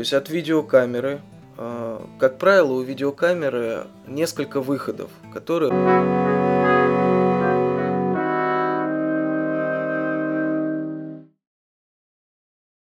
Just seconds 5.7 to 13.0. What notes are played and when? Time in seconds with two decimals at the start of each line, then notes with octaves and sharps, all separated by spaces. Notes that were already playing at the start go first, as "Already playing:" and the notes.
Already playing: F#2 C#3 F#3 B3
5.85 E4 F#4
6.23 F#4 G#4
6.62 F#4 G#4
7.38 F4 G4
7.76 E4 F#4
8.15 D#3 G3 C4 D#4 E4 F#4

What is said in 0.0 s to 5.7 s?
есть от видеокамеры, э, как правило, у видеокамеры несколько выходов, которые